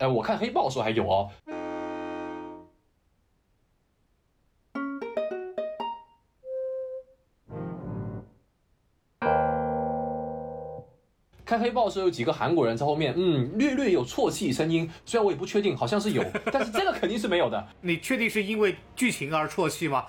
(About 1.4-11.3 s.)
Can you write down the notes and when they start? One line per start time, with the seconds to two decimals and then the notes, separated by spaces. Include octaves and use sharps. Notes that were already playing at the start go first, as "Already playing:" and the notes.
1.47 F2 D#4
4.75 C#4
5.01 A#4
5.17 D#5
5.31 F#4
5.58 D#5
5.80 A#5
6.44 C5
7.48 G#1 C3 D#3 F3
7.77 A1 G2 B2 D3 F3 F#3
9.22 D#2 A#3 B4 C5 G5